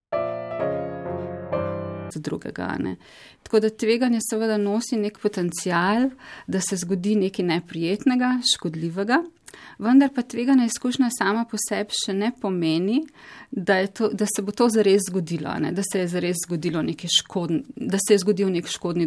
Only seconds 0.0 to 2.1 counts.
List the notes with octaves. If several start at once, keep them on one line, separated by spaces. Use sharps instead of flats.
A#2 F3 D5 E5
E5
F2 C#3 F3 C#5 D#5
F#2 C#3 F3
G2 E3 C5 D5